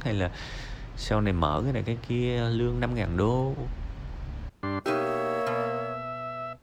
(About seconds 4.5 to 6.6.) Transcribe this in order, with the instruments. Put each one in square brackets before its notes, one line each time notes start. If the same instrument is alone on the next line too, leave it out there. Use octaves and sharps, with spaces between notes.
[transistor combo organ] G2 D4 C6
[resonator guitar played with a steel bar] B2 D#4 G4 [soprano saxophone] A#3 [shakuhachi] C#5 [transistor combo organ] E5
[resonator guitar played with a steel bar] B2